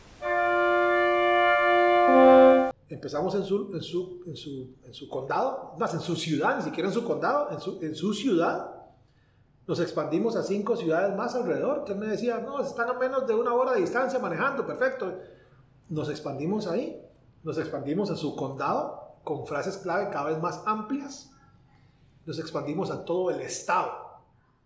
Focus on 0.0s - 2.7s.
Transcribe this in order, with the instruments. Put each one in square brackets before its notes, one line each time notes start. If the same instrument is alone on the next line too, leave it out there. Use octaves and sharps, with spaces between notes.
[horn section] F4 D5
[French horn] C4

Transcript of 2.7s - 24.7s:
empezamos en su, en su, en su, en su condado, más en su ciudad, ni siquiera en su condado, en su, en su ciudad, nos expandimos a cinco ciudades más alrededor, que me decía, no, están a menos de una hora de distancia manejando, perfecto. Nos expandimos ahí, nos expandimos a su condado con frases clave cada vez más amplias, nos expandimos a todo el estado.